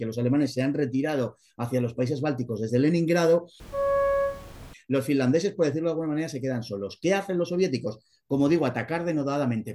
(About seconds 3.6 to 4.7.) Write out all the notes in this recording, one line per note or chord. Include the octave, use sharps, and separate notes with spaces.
C#5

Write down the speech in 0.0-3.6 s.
los alemanes se han retirado hacia los países bálticos desde Leningrado,